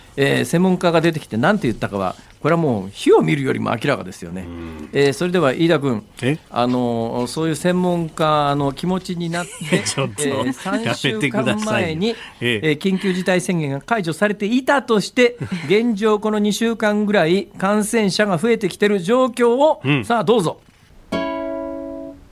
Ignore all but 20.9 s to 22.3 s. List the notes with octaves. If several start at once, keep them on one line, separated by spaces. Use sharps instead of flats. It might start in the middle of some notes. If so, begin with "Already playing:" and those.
C#4 E4 C#5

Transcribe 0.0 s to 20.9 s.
えー、専門家が出てきて何て言ったかはこれはもう火を見るよりも明らかですよね。えー、それでは飯田君 あのそういう専門家の気持ちになって えー、3週間前に、ええ。ー、緊急事態宣言が解除されていたとして 現状この2週間ぐらい感染者が増えてきている状況を、うん、さあどうぞ。